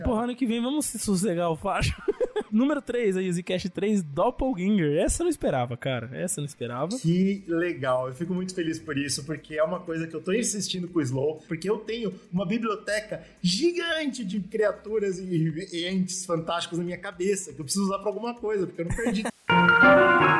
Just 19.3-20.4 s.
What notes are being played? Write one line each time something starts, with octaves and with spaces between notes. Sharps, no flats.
F3 A#4
F6
F#3 C4 D5
F4 F#4
D#3 A#4 C#5 G#5 E6